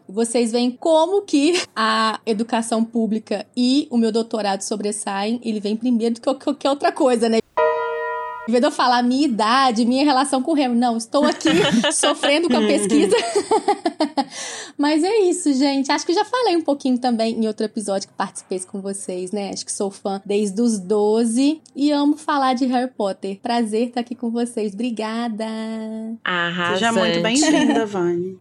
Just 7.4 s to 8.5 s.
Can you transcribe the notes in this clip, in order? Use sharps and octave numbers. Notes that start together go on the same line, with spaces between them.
A#4 D#5 B5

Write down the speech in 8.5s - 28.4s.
Em vez de eu falar minha idade, minha relação com o Remo. Não, estou aqui sofrendo com a pesquisa. Mas é isso, gente. Acho que já falei um pouquinho também em outro episódio que participei com vocês, né? Acho que sou fã desde os 12 e amo falar de Harry Potter. Prazer estar aqui com vocês. Obrigada. Arrasante. Seja muito bem-vinda, Vani.